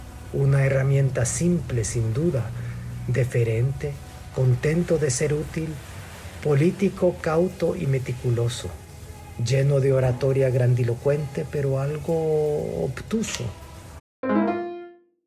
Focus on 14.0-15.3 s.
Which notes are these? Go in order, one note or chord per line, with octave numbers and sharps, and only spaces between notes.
C4
G#3
E4
A#3
F4